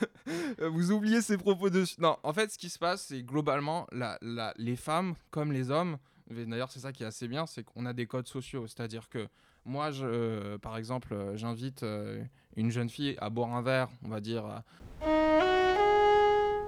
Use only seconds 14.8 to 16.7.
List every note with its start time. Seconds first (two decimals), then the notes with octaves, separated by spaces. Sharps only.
15.03 D#4
15.41 F#4
15.79 G#4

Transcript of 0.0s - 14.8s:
vous oubliez ces propos de... Non, en fait, ce qui se passe, c'est globalement, la, la- les femmes comme les hommes, d'ailleurs c'est ça qui est assez bien, c'est qu'on a des codes sociaux. C'est-à-dire que moi, je, euh, par exemple, euh, j'invite euh, une jeune fille à boire un verre, on va dire,